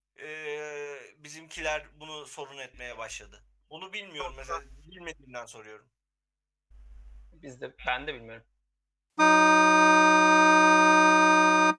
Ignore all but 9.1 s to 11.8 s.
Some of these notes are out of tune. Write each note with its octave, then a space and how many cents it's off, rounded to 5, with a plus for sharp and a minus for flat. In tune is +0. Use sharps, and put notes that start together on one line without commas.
F#3 +0 D#4 +10 D#6 -30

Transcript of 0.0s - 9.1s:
eee, bizimkiler bunu sorun etmeye başladı? Bunu bilmiyorum mesela bilmediğimden soruyorum. Biz de ben de bilmiyorum.